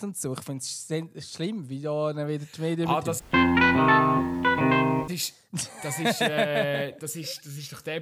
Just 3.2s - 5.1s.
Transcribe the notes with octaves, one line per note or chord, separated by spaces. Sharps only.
F2 C5
A#4
B4
C3 D#3
A4
F2
B4
C3 D#3
C5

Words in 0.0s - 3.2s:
und so. Ich finde es schlimm, wie da dann wieder die Medien ah, das